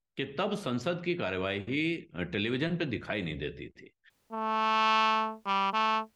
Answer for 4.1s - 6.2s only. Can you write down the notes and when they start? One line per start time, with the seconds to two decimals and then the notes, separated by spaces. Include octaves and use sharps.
4.33 A3
5.46 G3
5.73 A3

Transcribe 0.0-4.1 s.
कि तब संसद की कार्यवाही टेलीविज़न पे दिखाई नहीं देती थी।